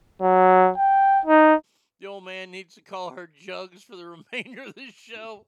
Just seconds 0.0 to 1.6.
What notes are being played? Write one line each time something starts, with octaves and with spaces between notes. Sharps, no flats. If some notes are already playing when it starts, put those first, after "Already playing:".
F#3
G5
D#4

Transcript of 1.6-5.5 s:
The old man needs to call her Jugs for the remainder of the show.